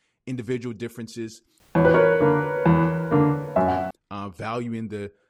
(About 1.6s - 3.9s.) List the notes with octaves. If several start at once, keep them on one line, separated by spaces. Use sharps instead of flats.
E2 C#5
B4
A#4 C#5
D3 A#3
E2
D3 A#3
F#2 E5
F#5